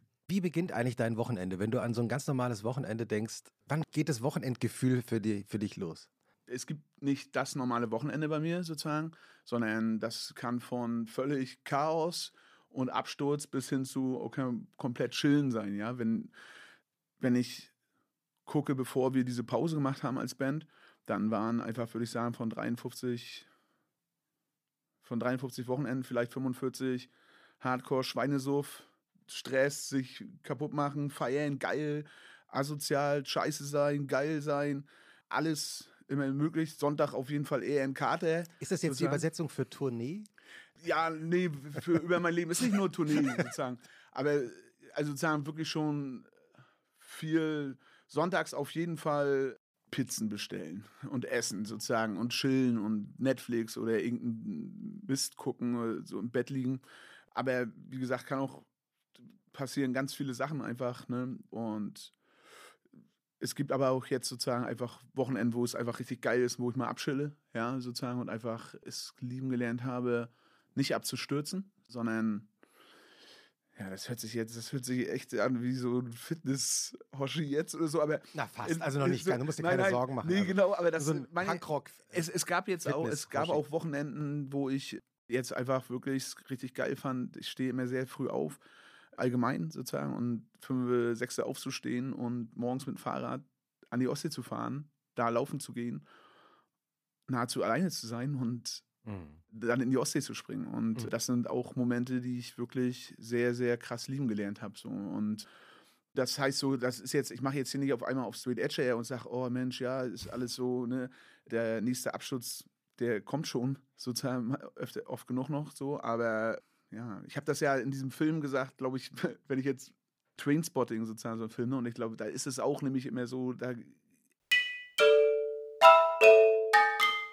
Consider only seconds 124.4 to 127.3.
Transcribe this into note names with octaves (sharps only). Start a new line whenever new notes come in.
B6 D#7 F#7
A4 D5 F6 D7 G7
E5 G5 B5 E6 F6 E7
A4 C#5 E5 D#7
G#5 D#6 G6 A6 A#6
D#6 C7 G7